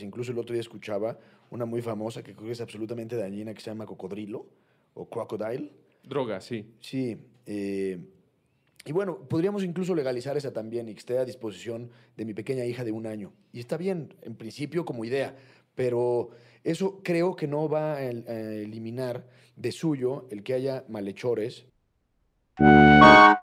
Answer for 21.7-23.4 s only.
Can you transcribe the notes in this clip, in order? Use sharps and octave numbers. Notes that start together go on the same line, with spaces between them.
D2 F#5
G#3 D#4 C#6